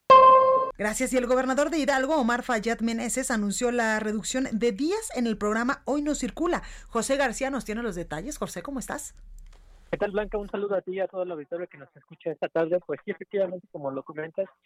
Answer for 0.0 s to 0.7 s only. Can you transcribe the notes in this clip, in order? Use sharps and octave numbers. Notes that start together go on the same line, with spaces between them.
C5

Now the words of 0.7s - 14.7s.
Gracias. Y el gobernador de Hidalgo, Omar Fayad Meneses, anunció la reducción de días en el programa Hoy no circula. José García nos tiene los detalles. José, ¿cómo estás? ¿Qué tal, Blanca? Un saludo a ti y a todo el auditorio que nos escucha esta tarde. Pues sí, efectivamente, como lo comentas,